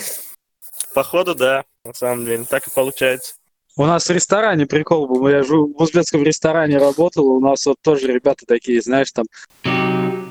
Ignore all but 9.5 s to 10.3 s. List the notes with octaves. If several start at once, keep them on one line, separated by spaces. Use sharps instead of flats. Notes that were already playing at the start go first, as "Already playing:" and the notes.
C3 F#3 D#4 G4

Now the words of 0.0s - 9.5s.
Походу, да, на самом деле. Так и получается. У нас в ресторане прикол был. Я же в узбекском ресторане работал. У нас вот тоже ребята такие, знаешь, там